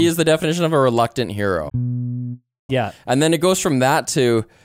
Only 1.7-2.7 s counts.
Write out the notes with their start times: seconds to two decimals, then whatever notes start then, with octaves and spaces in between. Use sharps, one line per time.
1.74 B2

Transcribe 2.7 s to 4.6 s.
Yeah. and then it goes from that to